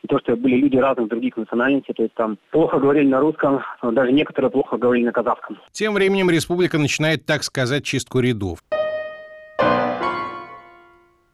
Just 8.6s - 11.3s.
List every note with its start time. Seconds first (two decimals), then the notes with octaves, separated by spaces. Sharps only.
8.72 D#5
9.59 B1 B3 B4 C5 D5
10.01 F4 B5 C#6